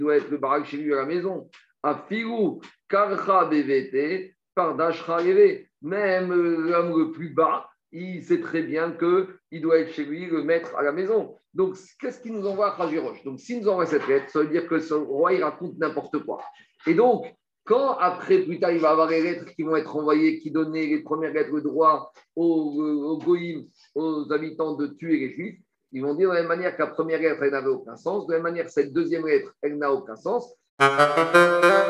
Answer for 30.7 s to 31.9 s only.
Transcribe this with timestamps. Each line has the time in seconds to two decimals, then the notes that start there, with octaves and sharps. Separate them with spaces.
30.81 C#3
30.98 D3
31.17 E3
31.34 F3
31.63 F3
31.70 G3